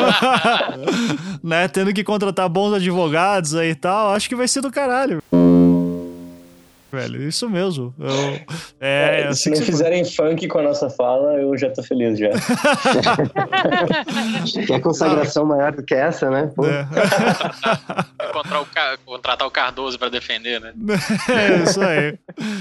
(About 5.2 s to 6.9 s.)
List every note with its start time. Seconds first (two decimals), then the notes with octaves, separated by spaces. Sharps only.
5.32 F2